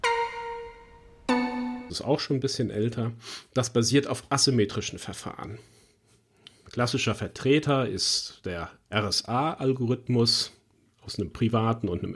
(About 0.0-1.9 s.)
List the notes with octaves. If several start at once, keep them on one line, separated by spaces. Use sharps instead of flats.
A#4 A#5 C7
B3 A5 C#7